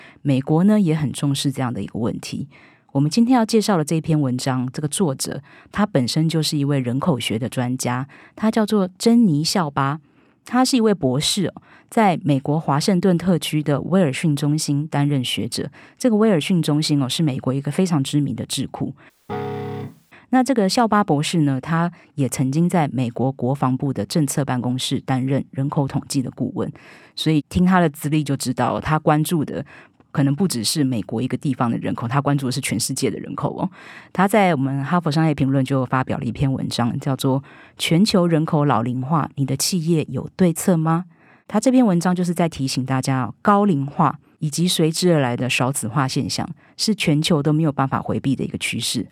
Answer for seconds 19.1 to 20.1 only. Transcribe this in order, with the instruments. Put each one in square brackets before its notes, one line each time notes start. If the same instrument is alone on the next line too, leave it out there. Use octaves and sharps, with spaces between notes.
[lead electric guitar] G#2 C#3 [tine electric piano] G#4 A#4 F#5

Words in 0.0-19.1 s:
美国呢也很重视这样的一个问题。我们今天要介绍的这篇文章，这个作者他本身就是一位人口学的专家，他叫做珍妮校巴。他是一位博士，在美国华盛顿特区的威尔逊中心担任学者。这个威尔逊中心哦，是美国一个非常知名的智库。